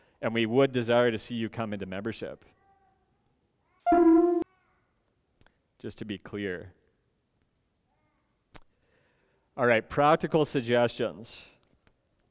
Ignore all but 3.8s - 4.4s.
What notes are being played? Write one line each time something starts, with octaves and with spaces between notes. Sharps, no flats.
F5
E4
F4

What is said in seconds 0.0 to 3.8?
and we would desire to see you come into membership.